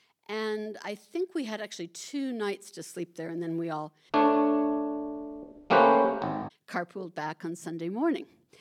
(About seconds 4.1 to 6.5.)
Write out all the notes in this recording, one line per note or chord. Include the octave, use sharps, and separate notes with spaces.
A3 D4 C#5
A3 A#3 C#4 G4 B4 C5
G#1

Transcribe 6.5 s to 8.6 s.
carpooled back on Sunday morning.